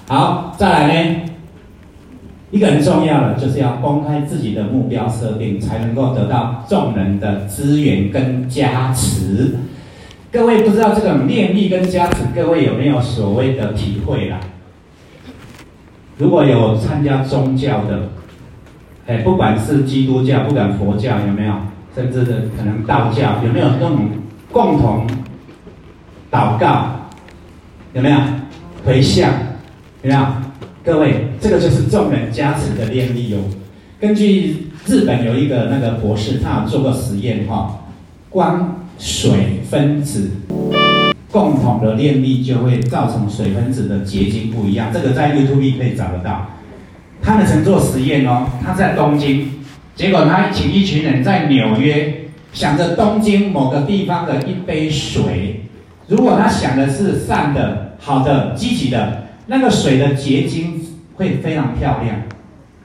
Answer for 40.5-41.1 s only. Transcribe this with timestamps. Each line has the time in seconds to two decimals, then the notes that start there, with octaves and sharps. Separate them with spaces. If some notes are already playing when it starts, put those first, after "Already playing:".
Already playing: E2 D3 F#3 A3
40.73 D5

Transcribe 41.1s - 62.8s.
共同的念力就会造成水分子的结晶不一样。这个在 YouTube 可以找得到。他们曾做实验哦，他在东京，结果他请一群人在纽约，想着东京某个地方的一杯水，如果他想的是善的、好的、积极的，那个水的结晶。会非常漂亮。